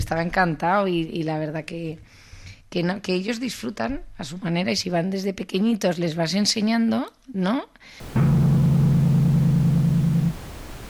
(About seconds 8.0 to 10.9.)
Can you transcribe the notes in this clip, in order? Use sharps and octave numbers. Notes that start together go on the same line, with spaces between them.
C#3 E3 F3 A3